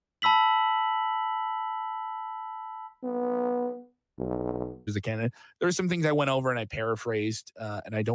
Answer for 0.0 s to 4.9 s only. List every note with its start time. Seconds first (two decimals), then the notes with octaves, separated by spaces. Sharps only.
0.22 A5 B5 E6 B6 F#7
3.03 B3
4.19 B1